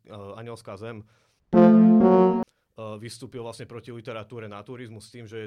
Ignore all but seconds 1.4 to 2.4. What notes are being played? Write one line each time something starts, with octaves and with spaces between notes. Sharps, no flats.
F3 A3
F#3 A#3